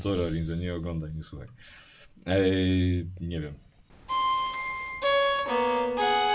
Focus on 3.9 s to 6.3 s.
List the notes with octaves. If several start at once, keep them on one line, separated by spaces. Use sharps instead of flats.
C6
C7
C#5
A#3 B3
G#4 F#5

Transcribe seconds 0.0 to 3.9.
Sorry Arinze, nie oglądaj, nie słuchaj. Ej, nie wiem.